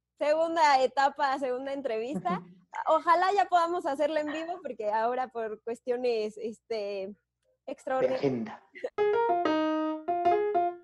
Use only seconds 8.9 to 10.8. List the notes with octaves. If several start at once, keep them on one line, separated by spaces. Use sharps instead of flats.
G#4
A#4
F4
D#4
F4
F4
G#4
F4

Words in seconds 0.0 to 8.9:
segunda etapa, segunda entrevista. Ojalá ya podamos hacerla en vivo, porque ahora por cuestiones este, extraordinarias. De agenda.